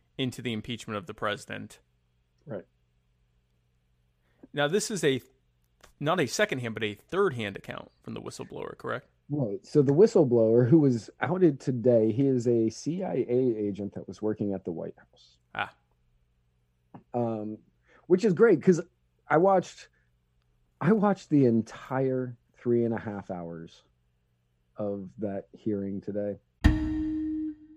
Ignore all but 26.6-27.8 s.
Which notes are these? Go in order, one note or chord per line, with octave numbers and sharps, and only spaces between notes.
D#4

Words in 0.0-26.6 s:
into the impeachment of the president Right. now this is a not a second hand but a third hand account from the whistleblower correct Right. So the whistleblower who was outed today, he is a CIA agent that was working at the White House. Um, which is great because I watched I watched the entire three and a half hours of that hearing today.